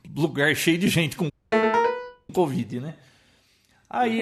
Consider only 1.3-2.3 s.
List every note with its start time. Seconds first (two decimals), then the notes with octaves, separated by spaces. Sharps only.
1.52 A3
1.63 A3
1.74 A#4
1.84 B4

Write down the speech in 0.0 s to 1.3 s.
lugar cheio de gente com